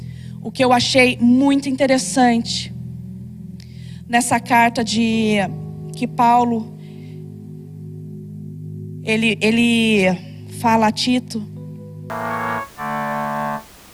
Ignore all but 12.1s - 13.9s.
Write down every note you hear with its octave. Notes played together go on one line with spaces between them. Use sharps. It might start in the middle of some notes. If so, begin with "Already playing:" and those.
Already playing: A2 E3 A#3
C#5
D3 A3 D5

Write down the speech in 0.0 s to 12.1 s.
o que eu achei muito interessante nessa carta de que Paulo ele, ele fala a Tito